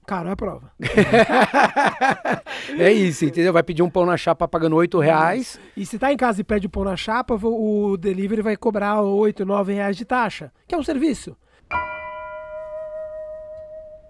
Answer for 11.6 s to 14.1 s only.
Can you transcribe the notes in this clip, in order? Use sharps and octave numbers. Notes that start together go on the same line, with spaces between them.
D#5 B5 F6 D7